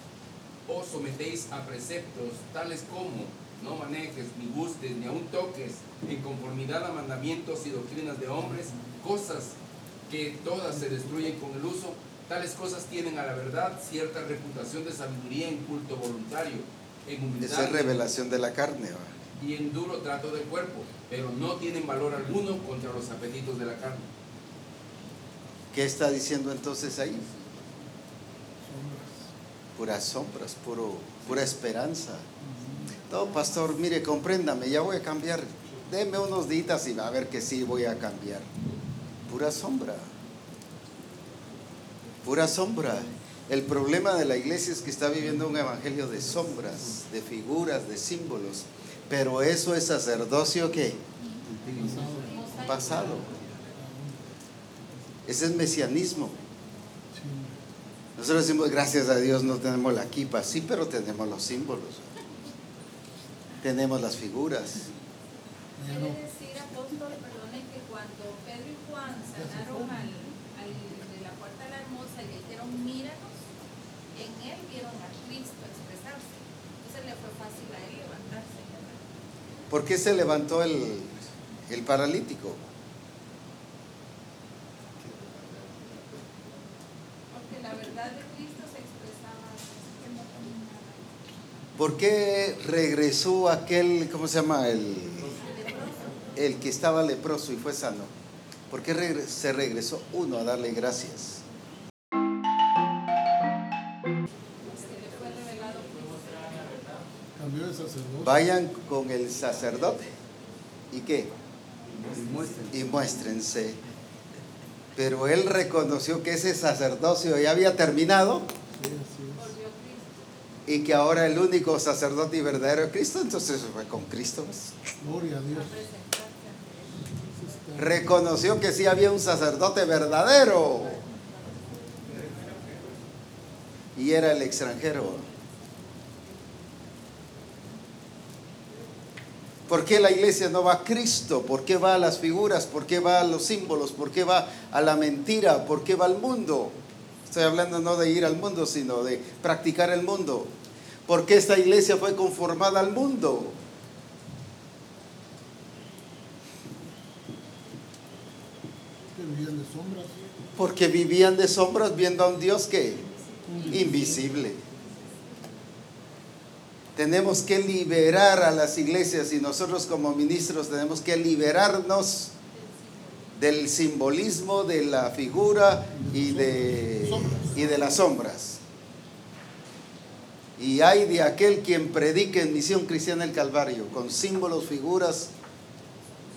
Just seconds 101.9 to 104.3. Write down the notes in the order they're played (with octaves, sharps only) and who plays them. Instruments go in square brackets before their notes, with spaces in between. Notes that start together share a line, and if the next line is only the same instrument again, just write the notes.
[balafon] G#3 C4 E4
A5
A5
F3 B3 F4 G#5
F5
G#5
F5
F3 A3 D4
G#5
E3 B3 F4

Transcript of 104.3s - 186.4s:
Se le fue revelado Cristo. Cambió de sacerdote. Vayan con el sacerdote. ¿Y qué? Y muéstrense. Pero él reconoció que ese sacerdocio ya había terminado y que ahora el único sacerdote y verdadero es Cristo, entonces fue con Cristo. Gloria a Dios. Reconoció que sí había un sacerdote verdadero. Y era el extranjero. ¿Por qué la iglesia no va a Cristo? ¿Por qué va a las figuras? ¿Por qué va a los símbolos? ¿Por qué va a la mentira? ¿Por qué va al mundo? Estoy hablando no de ir al mundo, sino de practicar el mundo. ¿Por qué esta iglesia fue conformada al mundo? Porque vivían de sombras viendo a un Dios que invisible. Tenemos que liberar a las iglesias y nosotros como ministros tenemos que liberarnos del simbolismo de la figura y de, y de las sombras. Y hay de aquel quien predique en Misión Cristiana el Calvario con símbolos, figuras.